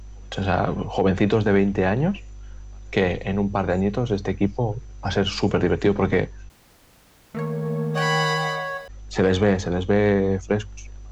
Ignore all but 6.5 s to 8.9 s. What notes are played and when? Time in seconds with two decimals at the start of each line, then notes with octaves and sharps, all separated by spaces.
7.34 D#3 A3 A#3 C#5
7.95 C#5 D#5 F#5 G5 B5